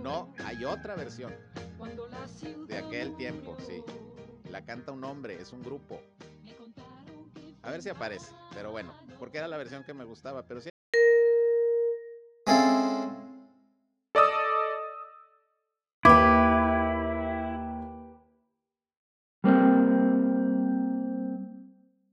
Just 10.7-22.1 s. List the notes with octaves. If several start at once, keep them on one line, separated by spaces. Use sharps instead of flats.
A#4
G#3 C4 C#4 E4 A4 F5
A4 D5 D#5 D#6 E6
D#2 E4 G4 B4 D6
G3 A#3 C4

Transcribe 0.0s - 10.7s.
No, hay otra versión. De aquel tiempo, sí. La canta un hombre, es un grupo. A ver si aparece, pero bueno, porque era la versión que me gustaba, pero sí